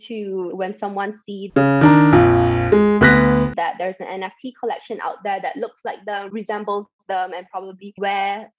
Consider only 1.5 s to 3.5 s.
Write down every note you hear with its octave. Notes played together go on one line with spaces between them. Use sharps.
C#3
D#3 D4 A#5
A#1 F2
G#3
D2 B3 F#6 A#6 B6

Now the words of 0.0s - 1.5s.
to when someone see